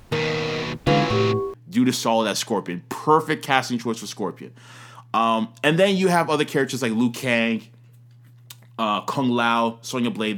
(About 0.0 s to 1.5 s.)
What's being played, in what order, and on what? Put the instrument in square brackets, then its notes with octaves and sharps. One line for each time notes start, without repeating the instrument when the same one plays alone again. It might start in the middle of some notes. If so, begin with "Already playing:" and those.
[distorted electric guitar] D#2 B2 [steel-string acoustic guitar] D#3
[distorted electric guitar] C2 F#3 [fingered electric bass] D3 G#3 [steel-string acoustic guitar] E3 C#4 F4 [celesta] F5
[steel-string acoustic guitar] E2 [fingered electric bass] A2 [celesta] G4 C#6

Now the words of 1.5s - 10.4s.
Due to solid as Scorpion, perfect casting choice for Scorpion. Um, and then you have other characters like Liu Kang, uh, Kung Lao, Sonya Blade.